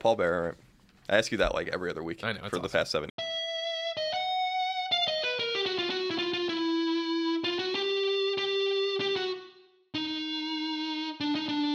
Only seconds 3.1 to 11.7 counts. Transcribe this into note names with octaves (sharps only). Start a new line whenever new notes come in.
E5
D#5
F#5
F5
D#5
B4
A#4
G4
F#4
F4
F#4
E4
F4
F4
E4
F4
F#4
G4
G4
G4
F#4
D#4
D4
D#4
D4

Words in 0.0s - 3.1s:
Paul Bear. Right. I ask you that like every other week I know, it's for the past seven